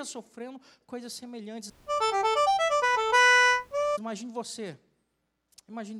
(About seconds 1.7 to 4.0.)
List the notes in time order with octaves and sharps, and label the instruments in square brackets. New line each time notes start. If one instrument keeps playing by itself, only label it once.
[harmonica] D5
A4
G4
A4
D5
G5
E5
D5
B4
A4
B4
D5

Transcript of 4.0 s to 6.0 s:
Imagine você, imagine